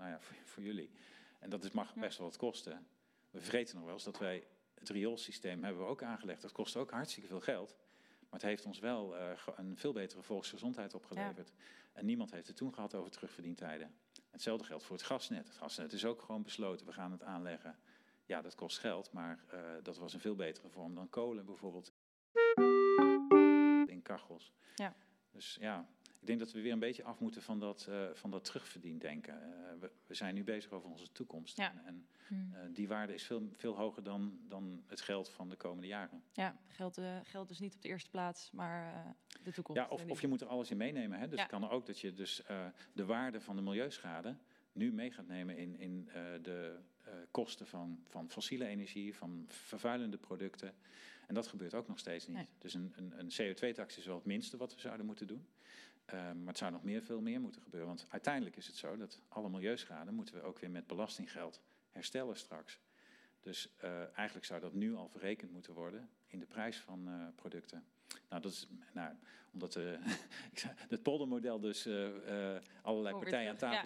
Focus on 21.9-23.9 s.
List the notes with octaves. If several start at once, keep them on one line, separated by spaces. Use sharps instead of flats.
A#4
B3 G4
C#4 D6
D4 G4